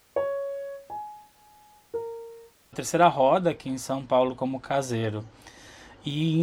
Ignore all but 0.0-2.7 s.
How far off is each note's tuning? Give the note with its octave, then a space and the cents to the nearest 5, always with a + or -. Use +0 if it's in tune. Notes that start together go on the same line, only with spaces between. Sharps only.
C#5 +5
G#5 +20
A#4 -20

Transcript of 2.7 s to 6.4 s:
terceira roda aqui em São Paulo como caseiro. E